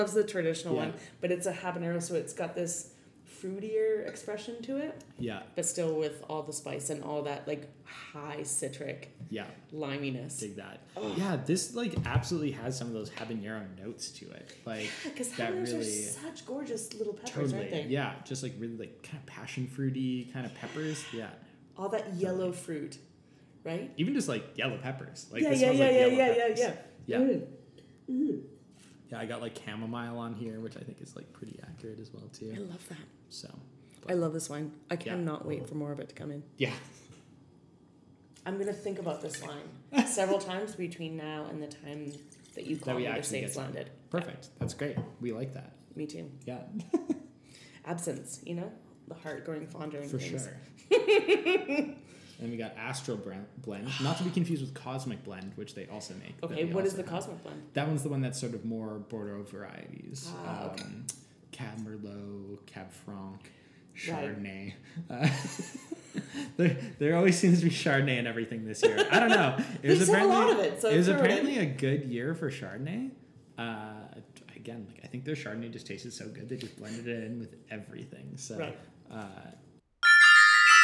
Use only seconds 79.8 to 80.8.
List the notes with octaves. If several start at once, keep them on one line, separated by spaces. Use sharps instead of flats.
F6 A6 D7
D#6 F6 G#6 A6 C7
A#6 C7
A#6 B6
D#6 E6 B6 C7 D7 E7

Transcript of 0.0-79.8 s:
loves the traditional Yeah. one, but it's a habanero, so it's got this fruitier expression to it, Yeah. but still with all the spice and all that like high citric Yeah. liminess. Dig that. Oh. Yeah, this like absolutely has some of those habanero notes to it. Like Because that habaneros really are such gorgeous little peppers, aren't totally. they? Yeah, just like really like kind of passion fruity kind of peppers. Yeah. All that yellow fruit, right? Even just like yellow peppers. Like yeah, this yeah, yeah, like yeah, yeah, yeah, yeah, Yeah. Mm. Yeah, I got like chamomile on here, which I think is like pretty accurate as well too. I love that. So I love this wine. I cannot wait for more of it to come in. yeah. I'm gonna think about this wine several times between now and the time that you call we me to say it's landed. Perfect. That's great. We like that. Me too. Yeah. Absence, you know, the heart going fonder For things. sure. and we got Astral Blend, not to be confused with Cosmic Blend, which they also make. Okay, what is the have. cosmic blend? That one's the one that's sort of more Bordeaux varieties. Ah, okay. um, Cab Merlot, Cab Franc, Right. Chardonnay. Uh, there, there always seems to be Chardonnay in everything this year. I don't know. It They just a lot of it, so it was throw it in. apparently a good year for Chardonnay. Uh, again, like I think their Chardonnay just tasted so good they just blended it in with everything. So, Right. uh,